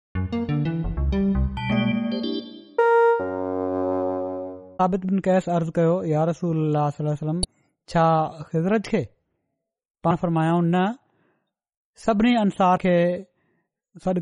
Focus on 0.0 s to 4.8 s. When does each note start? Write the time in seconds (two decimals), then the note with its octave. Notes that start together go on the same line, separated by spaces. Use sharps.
0.15 F#2
0.32 A#3
0.49 D3
0.65 E3
0.84 F#1
0.97 C#2
1.12 G3
1.35 C2
1.57 B2 G3 A5
1.69 G#3 A#3 D5
2.12 G4 C5
2.24 D4 E4 G4
2.78 A#4
3.20 F#2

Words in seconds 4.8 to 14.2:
साबित बिन कैस अर्ज़ु कयो यार रसूल सलम छा ख़ुज़रत खे पाण फरमायाऊं न सभिनी अंसा खे सॾ